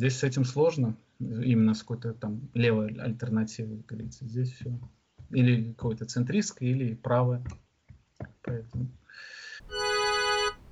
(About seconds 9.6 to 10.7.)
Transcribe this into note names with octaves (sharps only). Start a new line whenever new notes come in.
G#4 B4 F#6